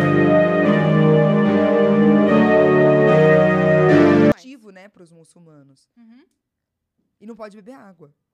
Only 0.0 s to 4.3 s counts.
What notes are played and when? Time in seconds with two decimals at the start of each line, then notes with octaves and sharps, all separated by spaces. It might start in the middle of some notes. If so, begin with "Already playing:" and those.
Already playing: G2 D3 F3 D#5
0.63 F#2 D#3 G#3 D5
1.44 G2 D#3 G#3
2.25 F#2 D3 F#3 A3 D#5
3.07 F#2 D#3 F#3 D#5
3.87 G2 D3 F3 A3 D5